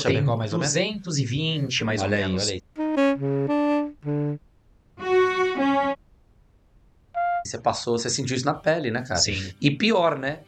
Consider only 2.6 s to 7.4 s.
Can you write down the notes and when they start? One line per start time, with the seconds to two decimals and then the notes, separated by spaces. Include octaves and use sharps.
2.78 D#4
2.97 C#4
3.18 C#3
3.48 D4
4.05 D3
5.00 F#4
5.58 C#4
7.15 F5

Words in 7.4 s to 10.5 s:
Você passou, você sentiu isso na pele, né, cara? Sim. E pior, né?